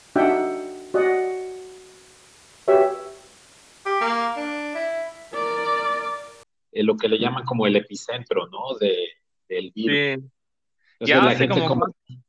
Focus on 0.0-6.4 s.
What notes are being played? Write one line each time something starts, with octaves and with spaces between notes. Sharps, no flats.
D4 D#4 F#4 E5 F#5 G5
F#4 D5 D#5 F#5
F#4 G4 B4 C#5 E5
G4
A#3
D4
E4
A#4 D5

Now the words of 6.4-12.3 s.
lo que le llaman como el epicentro, ¿no? De, del virus. Sí. ya la gente como...